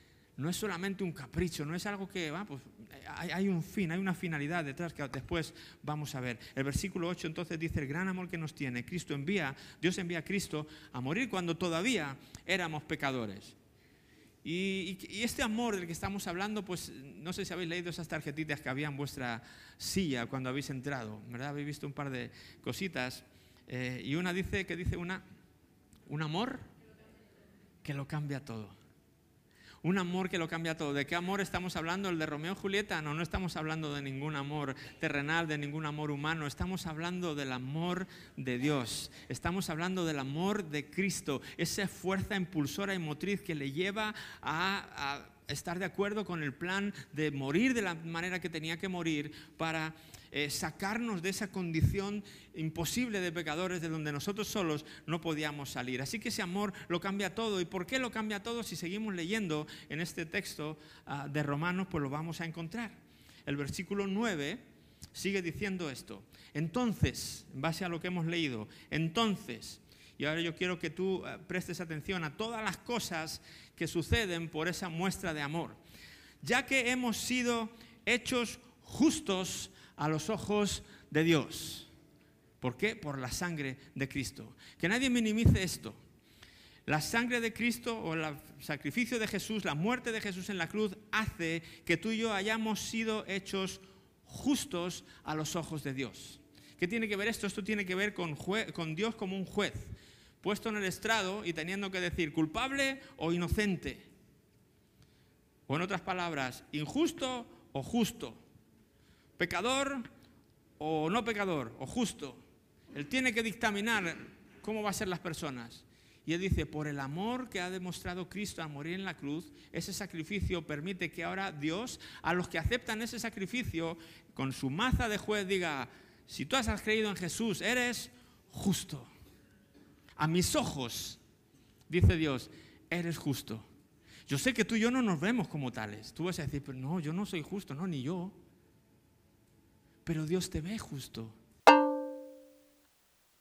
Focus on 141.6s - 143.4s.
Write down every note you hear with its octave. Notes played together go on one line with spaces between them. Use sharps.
D4 C5 A#5